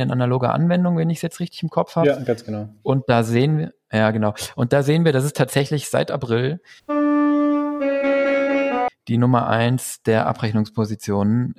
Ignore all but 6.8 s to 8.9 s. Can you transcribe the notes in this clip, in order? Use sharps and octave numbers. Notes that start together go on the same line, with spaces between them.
D4
C#4
C#4
C#4
C#4
B3